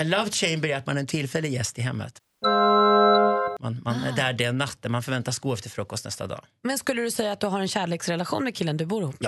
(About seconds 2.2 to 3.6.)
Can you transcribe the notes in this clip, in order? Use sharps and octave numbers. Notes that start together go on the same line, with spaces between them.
G#3 C5 F5 E6